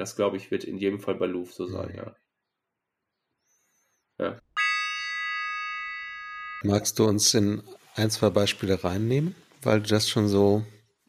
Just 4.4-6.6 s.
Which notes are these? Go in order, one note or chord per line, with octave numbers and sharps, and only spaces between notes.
D#6 G#6 B6 C#7 E7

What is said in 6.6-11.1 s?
Magst du uns in ein, zwei Beispiele reinnehmen, weil du das schon so